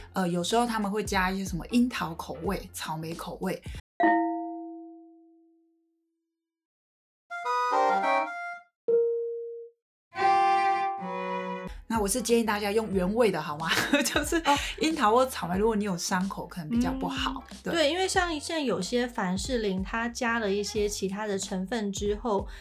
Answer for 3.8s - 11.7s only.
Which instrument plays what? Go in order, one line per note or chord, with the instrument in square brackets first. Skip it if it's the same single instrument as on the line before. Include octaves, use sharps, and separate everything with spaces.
[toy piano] E4 F5
[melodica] F5
B4 D#6
D4 G4 A#4 C5
G3 F5
C#4 D#4 E5 G5
F5
[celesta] A#4
[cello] F4 G4
F#3 B4